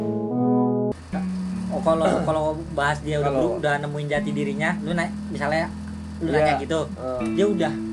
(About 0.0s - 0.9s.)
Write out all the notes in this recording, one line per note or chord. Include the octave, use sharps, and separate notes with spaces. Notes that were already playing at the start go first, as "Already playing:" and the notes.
Already playing: A2 E3 G#3
B2 G#3 B3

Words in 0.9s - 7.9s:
Oh kalau kalau bahas dia udah beru- udah nemuin jati dirinya lu naik misalnya lu Iya, nanya gitu eh, dia udah